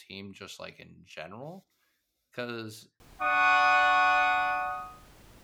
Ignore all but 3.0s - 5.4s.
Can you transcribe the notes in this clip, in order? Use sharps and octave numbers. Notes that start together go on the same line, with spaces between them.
D4 F#5 C#6 D#6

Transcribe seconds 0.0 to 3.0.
team, just like in general. Because,